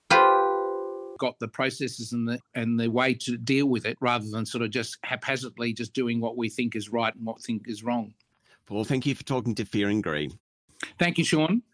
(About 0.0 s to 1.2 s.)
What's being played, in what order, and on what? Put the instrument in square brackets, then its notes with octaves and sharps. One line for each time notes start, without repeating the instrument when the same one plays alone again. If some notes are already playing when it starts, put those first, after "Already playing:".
[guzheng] F4 G4 B4 C5